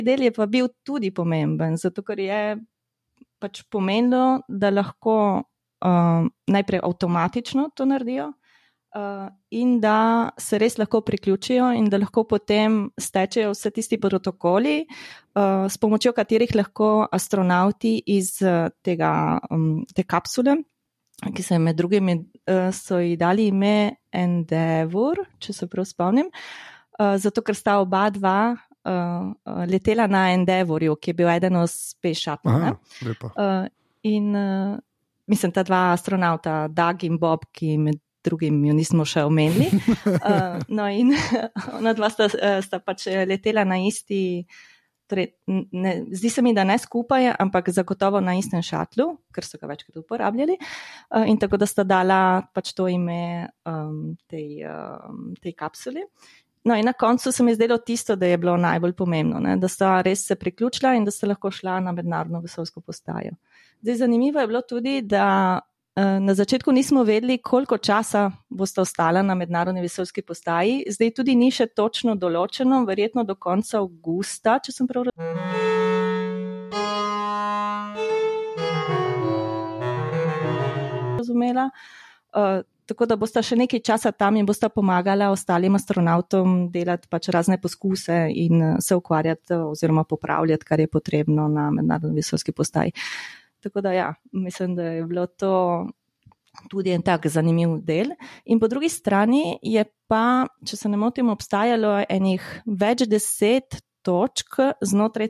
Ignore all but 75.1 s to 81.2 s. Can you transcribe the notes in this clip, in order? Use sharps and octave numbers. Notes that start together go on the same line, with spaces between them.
E3
F#3
A4
G#3 G#4
A4
E3 G#4
D#3
D#3
C#3 F#4
B2
A2 E4
B2
D#3
E3
D#3
B2 D#4
C#3
C#3
B2